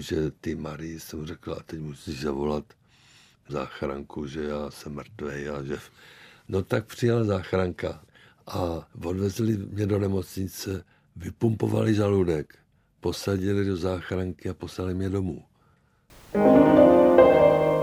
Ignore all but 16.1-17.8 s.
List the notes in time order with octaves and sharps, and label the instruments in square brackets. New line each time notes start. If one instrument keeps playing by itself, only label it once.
[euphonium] D#3 [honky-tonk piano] G#3
[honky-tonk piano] C4
D4
D#4
[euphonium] F3 [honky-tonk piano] D5
[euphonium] D#3 [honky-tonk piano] C5
[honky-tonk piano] D5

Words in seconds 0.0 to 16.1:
že ty Marii jsem řekl, a teď musíš zavolat záchranku, že já jsem mrtvý a že... No tak přijela záchranka a odvezli mě do nemocnice, vypumpovali žaludek, posadili do záchranky a poslali mě domů.